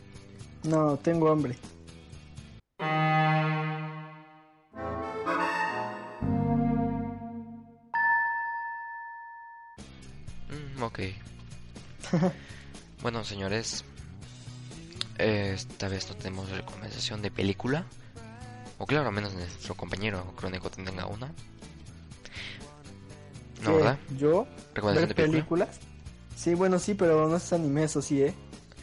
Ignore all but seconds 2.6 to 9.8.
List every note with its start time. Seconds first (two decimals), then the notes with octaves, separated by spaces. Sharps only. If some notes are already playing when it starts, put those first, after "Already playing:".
2.80 D#3
4.74 E2 A2 A3 C4
5.01 A4
5.26 F3 D4 E4 C5 C#6 D#6
5.39 A5 A#5
5.68 A#2 G#3 B3
6.22 G1 A#3 C4
7.94 A#5 A6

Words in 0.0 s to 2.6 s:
No, tengo hambre.